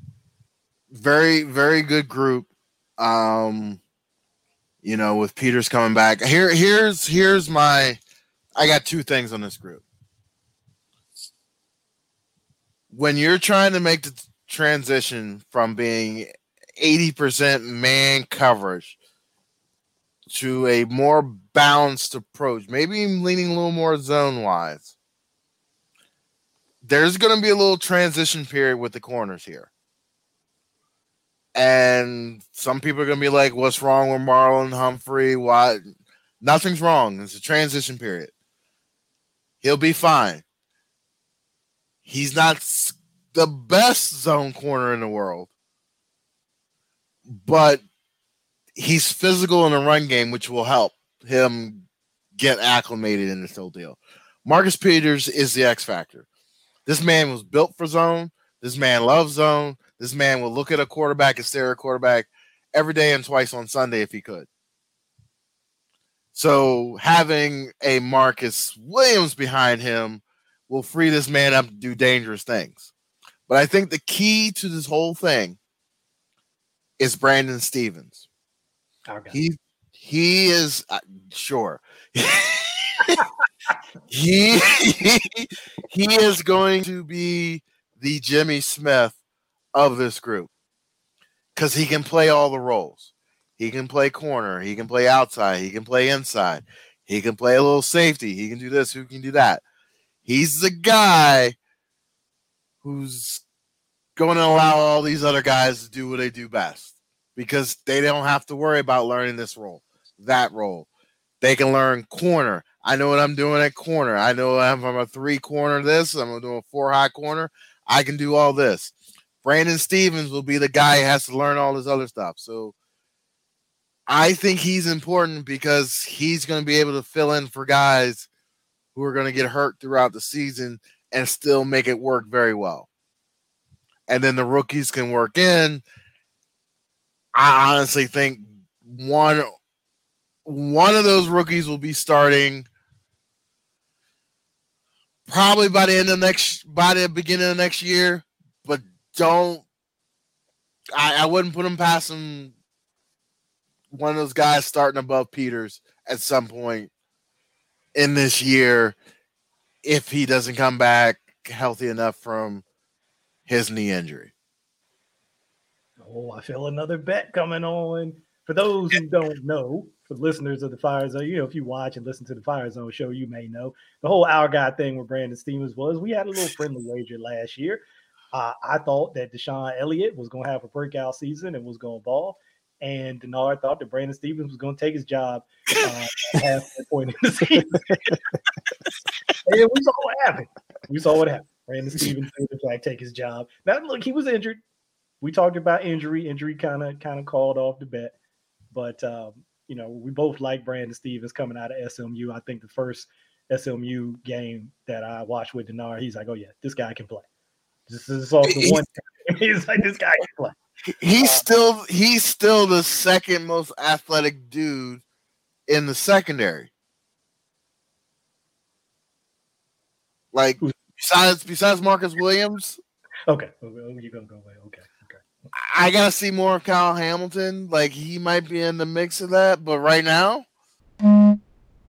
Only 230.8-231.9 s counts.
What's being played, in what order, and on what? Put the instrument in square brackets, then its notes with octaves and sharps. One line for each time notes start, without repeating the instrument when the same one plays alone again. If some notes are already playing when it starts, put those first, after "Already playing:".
[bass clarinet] G#3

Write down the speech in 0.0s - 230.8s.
very, very good group. Um, you know, with Peters coming back. Here, here's here's my I got two things on this group. When you're trying to make the transition from being 80% man coverage to a more balanced approach, maybe leaning a little more zone wise, there's going to be a little transition period with the corners here. And some people are going to be like, what's wrong with Marlon Humphrey? Why? Nothing's wrong. It's a transition period. He'll be fine. He's not the best zone corner in the world, but he's physical in the run game, which will help him get acclimated in this whole deal. Marcus Peters is the X factor. This man was built for zone. This man loves zone. This man will look at a quarterback and stare at a quarterback every day and twice on Sunday if he could. So having a Marcus Williams behind him will free this man up to do dangerous things. But I think the key to this whole thing is Brandon Stephens. Okay. He he is uh, sure. he, he is going to be the Jimmy Smith of this group because he can play all the roles. He can play corner. He can play outside. He can play inside. He can play a little safety. He can do this. Who can do that? He's the guy who's going to allow all these other guys to do what they do best because they don't have to worry about learning this role, that role. They can learn corner. I know what I'm doing at corner. I know if I'm a three corner this, I'm doing a four high corner. I can do all this. Brandon Stephens will be the guy who has to learn all this other stuff. So I think he's important because he's going to be able to fill in for guys who are going to get hurt throughout the season and still make it work very well. And then the rookies can work in. I honestly think one one of those rookies will be starting probably by the end of next by the beginning of next year, but don't I, I wouldn't put him past him one of those guys starting above Peters at some point in this year if he doesn't come back healthy enough from his knee injury. Oh, I feel another bet coming on. For those who don't know, for listeners of the Fire Zone, you know, if you watch and listen to the Fire Zone show, you may know the whole Our Guy thing with Brandon Stephens was we had a little friendly wager last year. Uh, I thought that DeShon Elliott was going to have a breakout season and was going to ball. And Denard thought that Brandon Stephens was going to take his job uh, at halfway point in the season. and we saw what happened. We saw what happened. Brandon Stephens did in fact take his job. Now look, he was injured. We talked about injury. Injury kind of kind of called off the bet. But um, you know, we both like Brandon Stephens coming out of SMU. I think the first SMU game that I watched with Denard, he's like, "Oh yeah, this guy can play." This is also the one. he's like, "This guy can play." He's still he's still the second most athletic dude in the secondary. Like besides besides Marcus Williams. Okay, you're gonna go away. Okay, okay. I gotta see more of Kyle Hamilton. Like he might be in the mix of that, but right now,